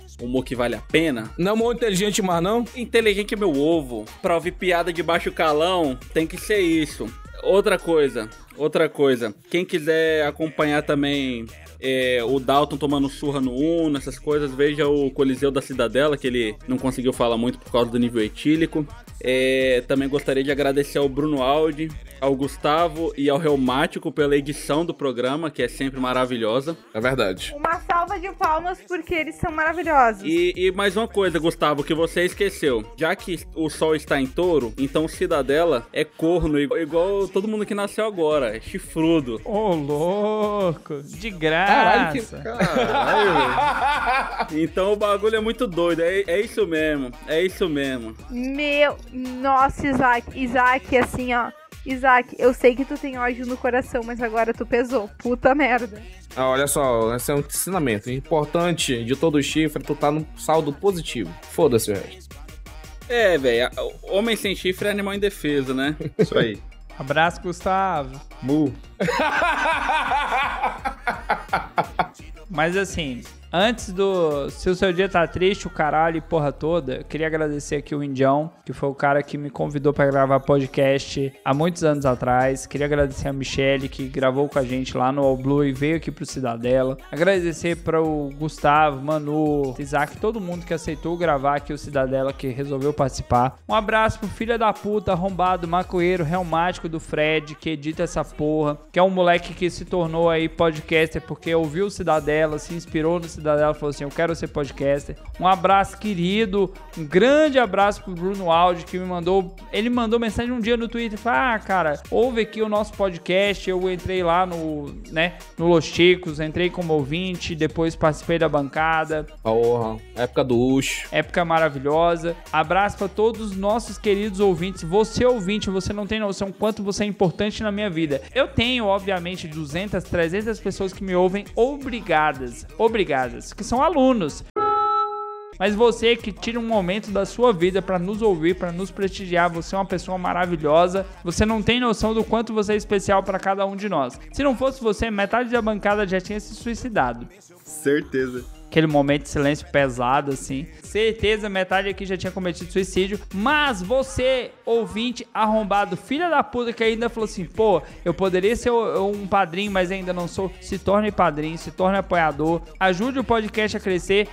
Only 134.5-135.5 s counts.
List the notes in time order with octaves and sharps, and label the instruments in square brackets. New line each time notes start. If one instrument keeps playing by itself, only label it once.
[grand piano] G#4 [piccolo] E6